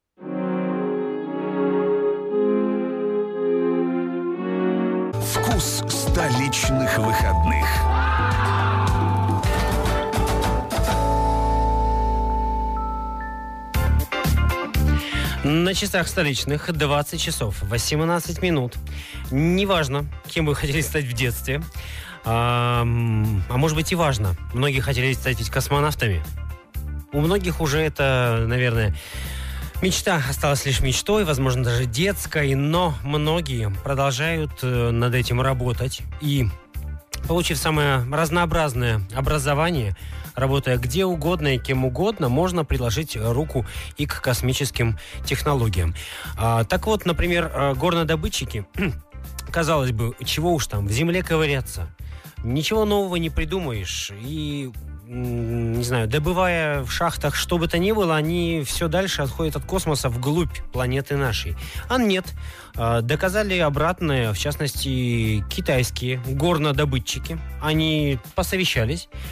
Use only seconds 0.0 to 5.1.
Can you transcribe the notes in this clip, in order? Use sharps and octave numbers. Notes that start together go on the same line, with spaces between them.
D#3 F#3 C4
G#4
D#3 F#3 C#4
F3 G#3 C4 G#4
G#4
F3 C4
F4
D#3 F#3 A#3 C#4 F#4